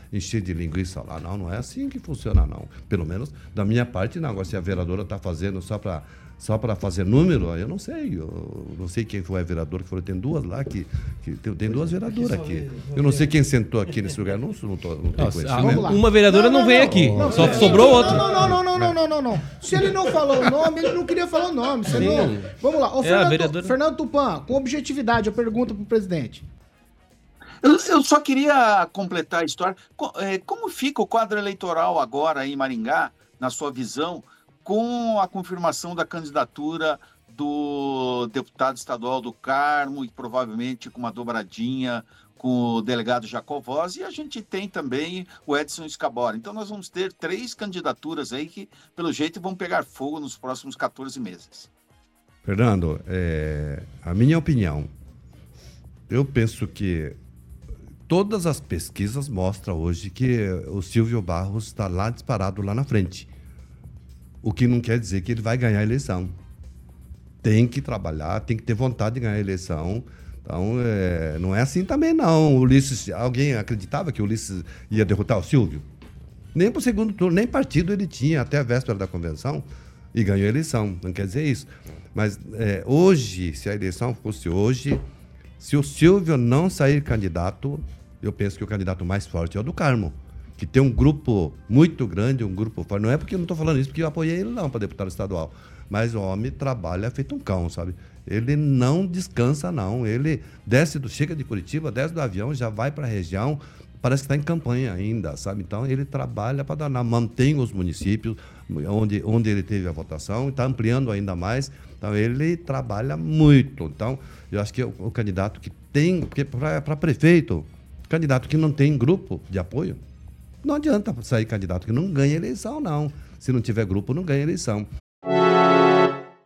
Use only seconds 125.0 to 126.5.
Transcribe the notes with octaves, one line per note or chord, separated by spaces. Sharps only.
C#3 F3 C#4 F#4 A4 E5